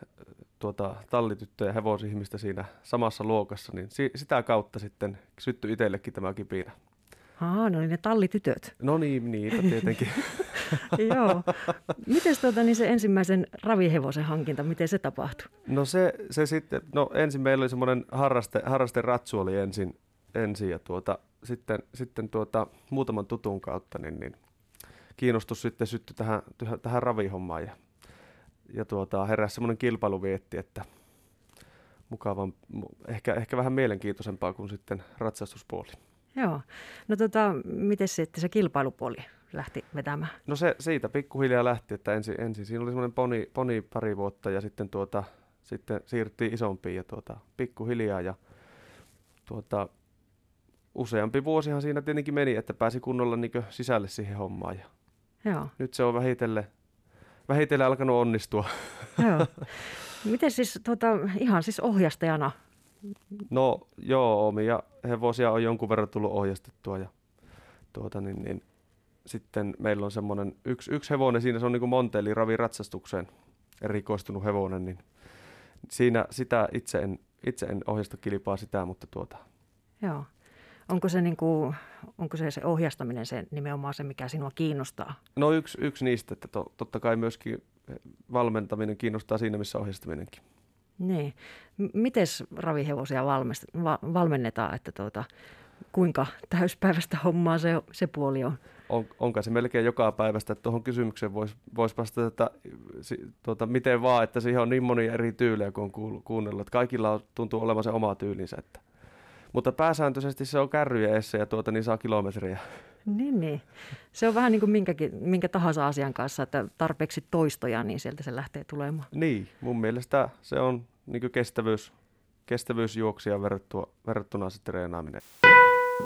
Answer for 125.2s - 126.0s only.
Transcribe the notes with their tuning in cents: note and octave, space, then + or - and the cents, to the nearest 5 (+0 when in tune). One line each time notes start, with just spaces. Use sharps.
B4 +0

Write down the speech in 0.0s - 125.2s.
tuota, tallityttöjä ja hevosihmistä siinä samassa luokassa, niin si, sitä kautta sitten syttyi itsellekin tämä kipinä. Aa, no niin ne tallitytöt. No niin, niitä tietenkin. Joo. Miten tuota, niin se ensimmäisen ravihevosen hankinta, miten se tapahtui? No se, se sitten, no ensin meillä oli semmoinen harraste, harraste ratsu oli ensin, ensin ja tuota, sitten, sitten tuota, muutaman tutun kautta niin, niin kiinnostus sitten syttyi tähän, tähän ravihommaan ja, ja tuota, heräsi semmoinen kilpailuvietti, että mukavan, ehkä, ehkä vähän mielenkiintoisempaa kuin sitten ratsastuspuoli. Joo. No tota, miten sitten se kilpailupuoli lähti vetämään? No se siitä pikkuhiljaa lähti, että ensin, ensin siinä oli semmoinen poni, poni pari vuotta ja sitten, tuota, sitten siirryttiin isompiin ja tuota, pikkuhiljaa ja tuota, useampi vuosihan siinä tietenkin meni, että pääsi kunnolla niin sisälle siihen hommaan ja Joo. nyt se on vähitellen, vähitellen alkanut onnistua. Joo. Miten siis tuota, ihan siis ohjastajana No joo, omia hevosia on jonkun verran tullut ohjastettua ja tuota, niin, niin, sitten meillä on semmoinen yksi, yksi hevonen, siinä se on niin kuin Monteeli raviratsastukseen erikoistunut hevonen, niin siinä sitä itse en, itse en ohjasta kilpaa sitä, mutta tuota. Joo. Onko se, niin kuin, onko se, se ohjastaminen se nimenomaan se, mikä sinua kiinnostaa? No yksi, yksi niistä, että to, totta kai myöskin valmentaminen kiinnostaa siinä, missä ohjastaminenkin. Niin. Miten ravihevosia va- valmennetaan, että tuota, kuinka täyspäiväistä hommaa se, se puoli on? on onko se melkein joka päivästä, että tuohon kysymykseen voisi vois vastata, että tuota, miten vaan, että siihen on niin moni eri tyylejä, kun on kuunnellut, että kaikilla tuntuu olevan se oma tyylinsä. Että. Mutta pääsääntöisesti se on kärryjä eessä ja tuota, niin saa kilometriä. Niin, niin. Se on vähän niin kuin minkäkin, minkä tahansa asian kanssa, että tarpeeksi toistoja, niin sieltä se lähtee tulemaan. Niin, mun mielestä se on niin kestävyys, kestävyysjuoksia verrattuna, verrattuna se treenaaminen.